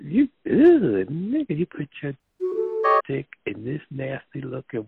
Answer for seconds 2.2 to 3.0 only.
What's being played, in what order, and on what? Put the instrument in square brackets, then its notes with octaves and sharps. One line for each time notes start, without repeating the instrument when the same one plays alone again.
[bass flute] F#4
A4
[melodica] G4 C#5 D#5